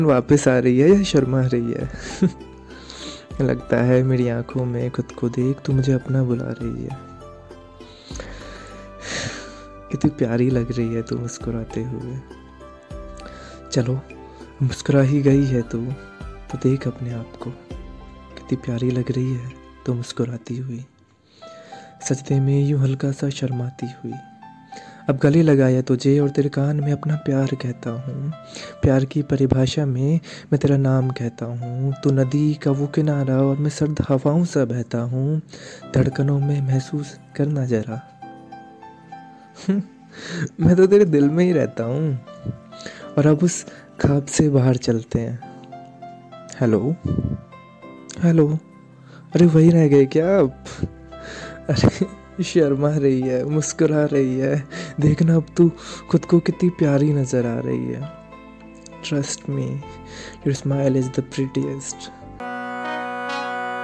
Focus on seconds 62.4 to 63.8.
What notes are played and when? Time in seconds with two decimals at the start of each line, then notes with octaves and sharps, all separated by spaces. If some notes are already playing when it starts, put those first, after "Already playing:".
Already playing: B2 F#3 B3
62.83 D#4
63.28 C#4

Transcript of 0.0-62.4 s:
वापस आ रही है या शर्मा रही है? लगता है मेरी आँखों में खुद को देख तू मुझे अपना बुला रही है। कितनी प्यारी लग रही है तू मुस्कुराते हुए। चलो, मुस्कुरा ही गई है तू तो देख अपने आप को। कितनी प्यारी लग रही है तो मुस्कुराती हुई। सजदे में यूँ हल्का सा शर्माती हुई। अब गले लगाया तुझे और तेरे कान में अपना प्यार कहता हूँ। प्यार की परिभाषा में मैं तेरा नाम कहता हूँ। तू नदी का वो किनारा और मैं सर्द हवाओं सा बहता हूँ। धड़कनों में महसूस करना जरा। मैं तो तेरे दिल में ही रहता हूँ। और अब उस खाब से बाहर चलते हैं। हेलो? हेलो? अरे वही रह गए क्या अब अरे, शर्मा रही है, मुस्कुरा रही है। देखना अब तू खुद को कितनी प्यारी नज़र आ रही है। Trust me your smile is the prettiest